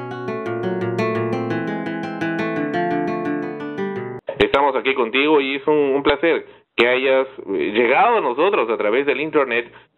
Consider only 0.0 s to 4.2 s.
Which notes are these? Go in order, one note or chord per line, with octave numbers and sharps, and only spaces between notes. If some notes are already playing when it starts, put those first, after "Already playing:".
Already playing: B2 C#4
F#4
A3
A#2
F#3
A#2
A3
A#2
C4
E3
G#3
E3
C4
E3
A3
D3
F3
D3
A3
D3
B3
D4
G3
B2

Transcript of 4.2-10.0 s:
estamos aquí contigo y es un, un placer que hayas eh, llegado a nosotros a través del internet